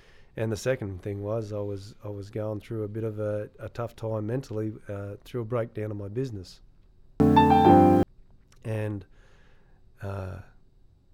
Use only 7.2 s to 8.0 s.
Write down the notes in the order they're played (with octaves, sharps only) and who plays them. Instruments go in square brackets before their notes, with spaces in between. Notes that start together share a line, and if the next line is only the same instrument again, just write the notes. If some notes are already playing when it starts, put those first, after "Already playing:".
Already playing: [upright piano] F2 D3 A3
A5
G5
G2 F3 C4 G5